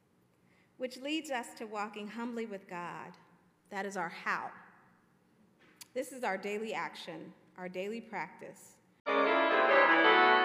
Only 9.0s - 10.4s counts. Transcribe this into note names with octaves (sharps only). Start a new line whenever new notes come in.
C#3 G#3 A#3 A#4 D5 D#5
E4 F4 A4
A#2 G3 C4 D4 E4 G#4
D2 E3 G3 D#4 C#5
E3
A3 B3 F#4 A4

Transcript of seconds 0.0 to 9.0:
which leads us to walking humbly with God. That is our how. This is our daily action, our daily practice,